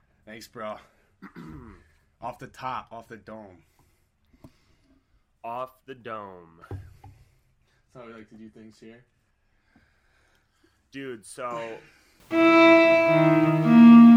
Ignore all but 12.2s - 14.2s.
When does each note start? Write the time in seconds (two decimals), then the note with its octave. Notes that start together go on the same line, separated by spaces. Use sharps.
12.33 E4
13.07 D#3
13.65 A#3